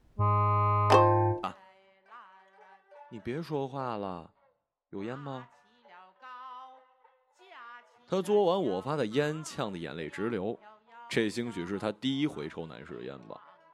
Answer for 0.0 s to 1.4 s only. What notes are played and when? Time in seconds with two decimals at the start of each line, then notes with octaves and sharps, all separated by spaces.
0.19 G#2 G#3
0.90 D#3 E4 F4 C5 G5 A5